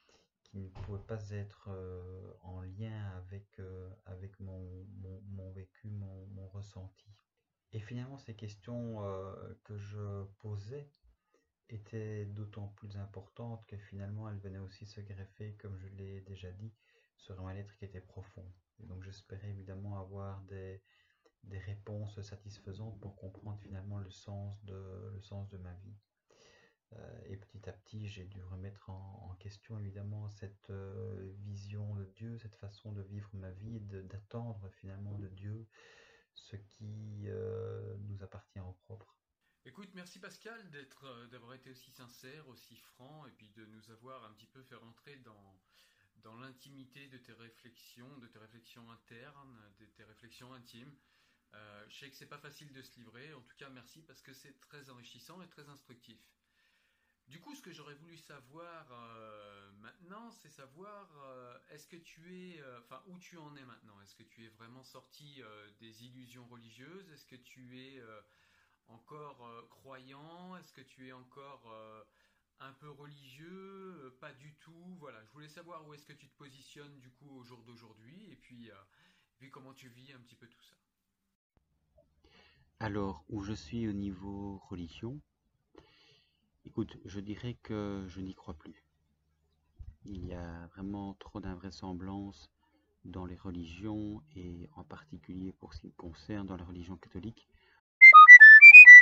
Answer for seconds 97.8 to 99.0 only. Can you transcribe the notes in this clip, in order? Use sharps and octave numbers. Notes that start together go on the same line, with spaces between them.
C7
D#6
B6
A6
D7
D#7
B6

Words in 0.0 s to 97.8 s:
qui ne pouvaient pas être en lien avec, avec mon, mon, vécu, mon, ressenti. Et finalement, ces questions euh, que je posais étaient d'autant plus importantes que finalement, elles venaient aussi se greffer, comme je l'ai déjà dit, sur un mal-être qui était profond. Et donc, j'espérais évidemment avoir des, des réponses satisfaisantes pour comprendre finalement le sens de, le sens de ma vie. Euh, et petit à petit, j'ai dû remettre en, question évidemment cette euh, vision de Dieu, cette façon de vivre ma vie, d'attendre finalement de Dieu ce qui euh, nous appartient en propre. Écoute, merci Pascal d'avoir été aussi sincère, aussi franc, et puis de nous avoir un petit peu fait rentrer dans, dans l'intimité de tes réflexions, de tes réflexions internes, de tes réflexions intimes. Euh, je sais que c'est pas facile de se livrer, en tout cas merci parce que c'est très enrichissant et très instructif. Du coup, ce que j'aurais voulu savoir euh, maintenant, c'est savoir euh, est-ce que tu es, enfin, où tu en es maintenant? Est-ce que tu es vraiment sorti des illusions religieuses? Est-ce que tu es encore croyant? Est-ce que tu es encore un peu religieux Pas du tout. Voilà, je voulais savoir où est-ce que tu te positionnes du coup au jour d'aujourd'hui, et puis, et puis comment tu vis un petit peu tout ça. Alors, où je suis au niveau religion Écoute, je dirais que je n'y crois plus. Il y a vraiment trop d'invraisemblances dans les religions et en particulier pour ce qui me concerne dans la religion catholique